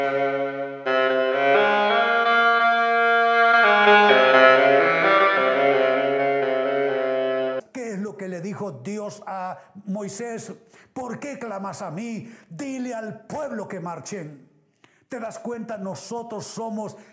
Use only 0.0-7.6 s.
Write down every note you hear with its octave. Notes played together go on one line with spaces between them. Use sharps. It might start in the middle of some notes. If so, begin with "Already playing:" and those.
Already playing: C#3
C3
C3
C#3
G#3
A#3
A#3
A#3
A#3
G#3
G#3
C3
C3
C#3
E3
G3
G3
C3
C#3
C3
C#3
C#3
C3
C#3
C3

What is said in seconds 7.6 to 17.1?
¿Qué es lo que le dijo Dios a Moisés? ¿Por qué clamas a mí? Dile al pueblo que marchen. ¿Te das cuenta? Nosotros somos